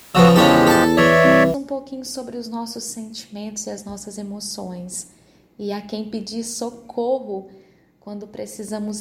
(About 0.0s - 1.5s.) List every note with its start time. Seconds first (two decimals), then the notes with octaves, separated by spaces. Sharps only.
0.15 C#3 F3 B3 F#4 E6
0.36 E2 C#3 F3 G#3 C#4 G4 A4
0.67 A4 A5
0.97 E3 C#5 D5 E5
1.24 C2